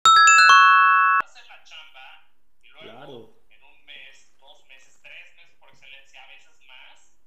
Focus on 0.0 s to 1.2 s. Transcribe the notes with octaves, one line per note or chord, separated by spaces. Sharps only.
E6
G#6
E7
F#6
C#6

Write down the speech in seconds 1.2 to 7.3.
hacer la chamba y luego en un mes, dos meses, tres meses por excelencia, a veces más,